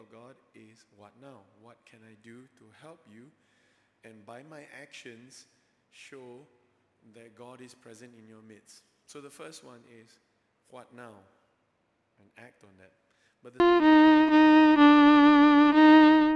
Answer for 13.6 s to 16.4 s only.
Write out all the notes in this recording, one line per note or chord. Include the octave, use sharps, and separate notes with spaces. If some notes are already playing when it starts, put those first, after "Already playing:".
Already playing: F4
D#4
D#4
D4
D#4